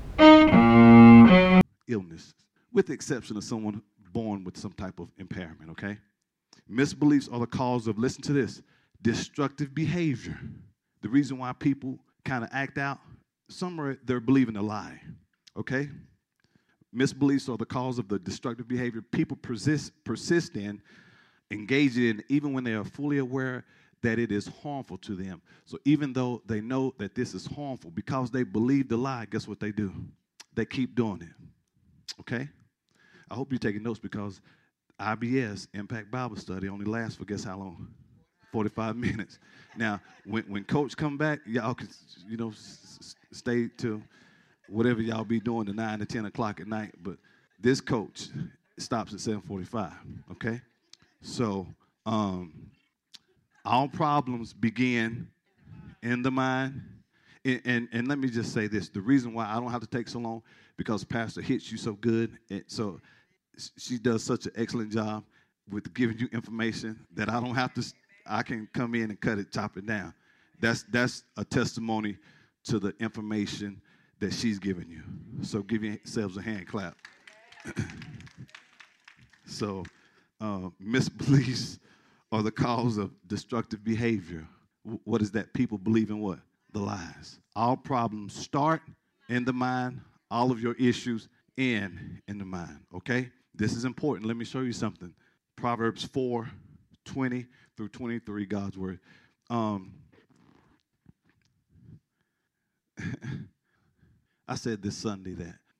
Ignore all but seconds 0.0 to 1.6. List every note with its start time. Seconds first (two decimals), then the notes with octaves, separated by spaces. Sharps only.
0.19 D#4
0.51 A#2
1.28 F#3